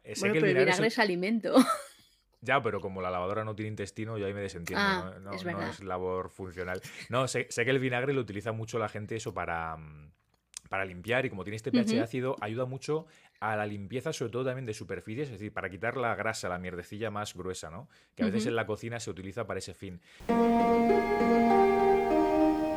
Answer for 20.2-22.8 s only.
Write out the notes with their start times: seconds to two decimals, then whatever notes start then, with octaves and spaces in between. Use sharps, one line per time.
20.29 A#3
20.60 A#3
20.89 G#4
21.20 A#3
21.50 G4
21.79 G4
22.10 D#4
22.40 D#4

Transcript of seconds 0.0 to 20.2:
Sé bueno, pero el vinagre, es, alimento. Ya, pero como la lavadora no tiene intestino, yo ahí me desentiendo. Ah, no, es labor funcional. No, sé, sé, que el vinagre lo utiliza mucho la gente eso para, mm, para limpiar y como tiene este pH ácido, ayuda mucho a la limpieza, sobre todo también de superficies, es decir, para quitar la grasa, la mierdecilla más gruesa, ¿no? Que a veces en la cocina se utiliza para ese fin.